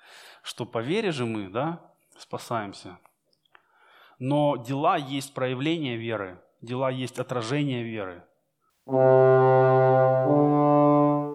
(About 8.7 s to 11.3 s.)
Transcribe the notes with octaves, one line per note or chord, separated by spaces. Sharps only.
C3
D3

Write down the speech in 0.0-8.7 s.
Что по вере же мы, да, спасаемся. Но дела есть проявление веры, дела есть отражение веры.